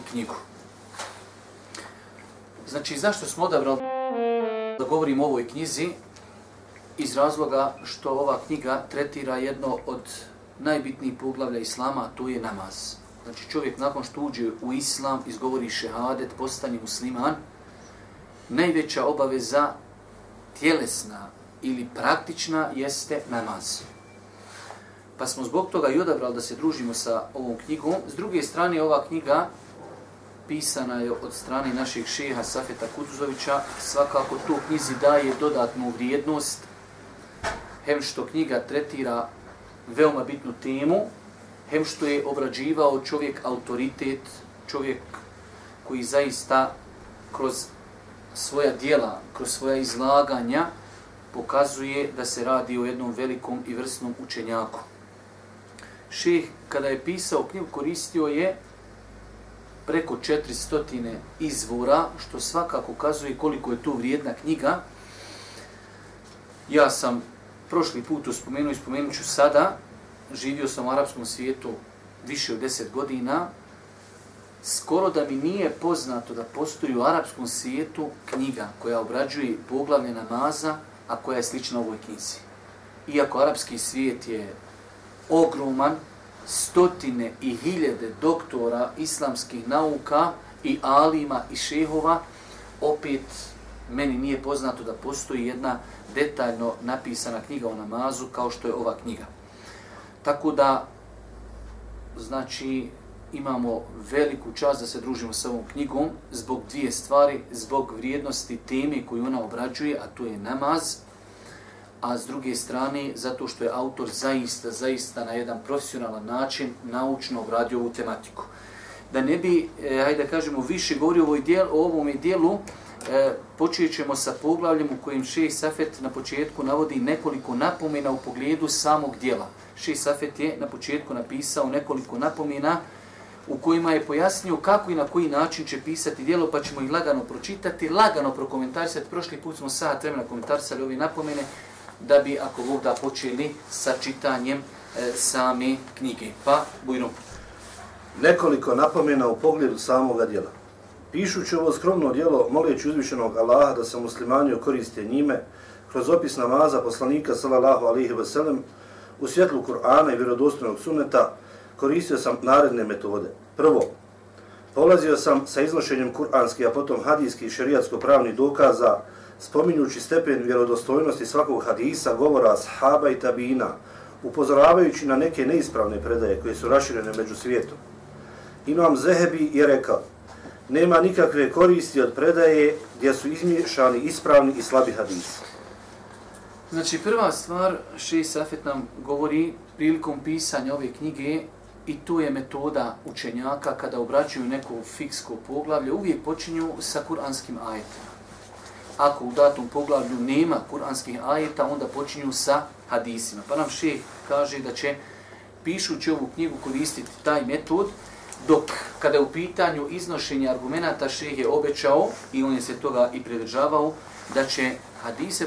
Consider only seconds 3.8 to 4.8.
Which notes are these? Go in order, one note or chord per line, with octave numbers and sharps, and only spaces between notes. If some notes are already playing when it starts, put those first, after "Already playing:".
Already playing: C4
A#3
A3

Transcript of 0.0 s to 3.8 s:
knjigu. Znači, zašto smo odabrali